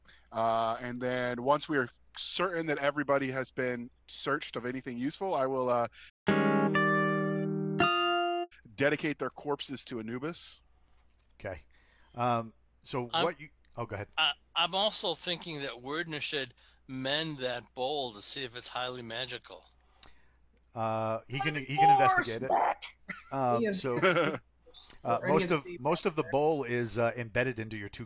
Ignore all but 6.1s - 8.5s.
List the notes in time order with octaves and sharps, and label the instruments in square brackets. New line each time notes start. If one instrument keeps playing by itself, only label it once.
[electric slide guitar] D#3 G3 [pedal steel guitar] G#3 C#4
[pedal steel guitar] D5
F4 F5 D#6